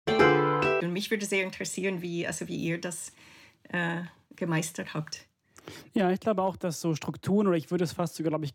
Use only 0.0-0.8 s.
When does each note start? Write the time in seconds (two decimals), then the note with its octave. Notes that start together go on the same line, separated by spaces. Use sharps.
0.07 A3 C5 D5 G5
0.19 D3 F4 G#4 A4 B4 C5
0.62 G4 E5 E7